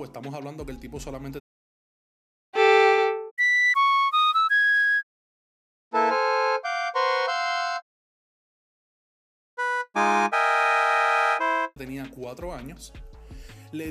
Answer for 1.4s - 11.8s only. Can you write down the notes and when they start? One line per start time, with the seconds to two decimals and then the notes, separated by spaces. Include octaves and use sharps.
2.55 G4 A4
3.39 B6
3.75 C#6
4.13 D#6
4.34 E6
4.50 G#6
5.94 A#3 E4 A4 B4 A5
6.10 A4 C5 G#5 F6
6.64 F5 F#5 D6 G6
6.95 B4 C5 F#5 A#5 C6 C#6
7.28 F5 F#5 C6 E6 G6
9.58 B4
9.96 G#3 D#4 F4 G#5 D6
10.32 A#4 D#5 E5 G5 G#5
11.40 E4 C5